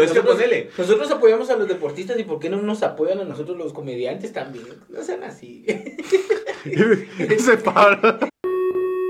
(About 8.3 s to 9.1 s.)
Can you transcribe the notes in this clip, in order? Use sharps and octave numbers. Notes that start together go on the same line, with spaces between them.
F#4
F#4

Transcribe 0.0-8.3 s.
Es que nosotros, ponele. nosotros apoyamos a los deportistas y ¿por qué no nos apoyan a nosotros los comediantes también? No sean así. Ese Pablo.